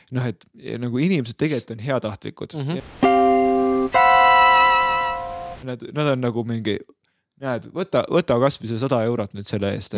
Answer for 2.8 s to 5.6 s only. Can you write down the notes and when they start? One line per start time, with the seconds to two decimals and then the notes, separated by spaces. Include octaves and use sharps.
3.03 C4 G4 F5
3.94 C5 F5 F#5 B5 E6